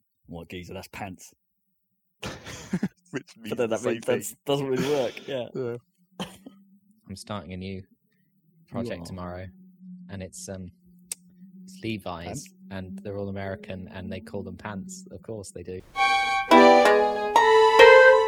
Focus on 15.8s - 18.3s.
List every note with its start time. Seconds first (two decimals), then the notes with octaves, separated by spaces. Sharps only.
15.98 G5 C#6
16.51 B3 E4 G4 D5
16.85 G#3 G#4
17.36 A4 A#5 B5
17.79 A#4 C5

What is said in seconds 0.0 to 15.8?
what geezer, that's pants. Which means But then that means doesn't really work. Yeah. Yeah. I'm starting a new project tomorrow, and it's um, it's Levi's, Pants? and they're all American, and they call them pants. Of course, they do.